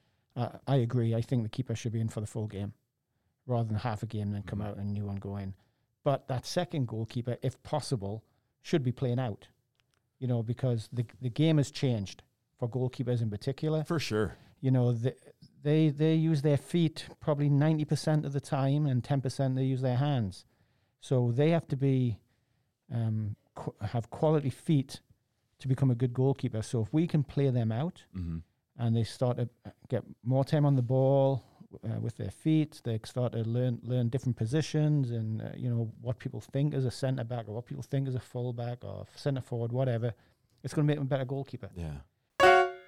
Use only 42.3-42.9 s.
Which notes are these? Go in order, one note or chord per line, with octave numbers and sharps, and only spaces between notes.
F#4 C#5 F5